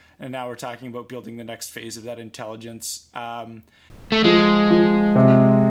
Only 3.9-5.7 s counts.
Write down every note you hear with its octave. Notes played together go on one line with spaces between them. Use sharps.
A3
F3 G#3
F3
C3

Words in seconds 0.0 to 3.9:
and now we're talking about building the next phase of that intelligence um,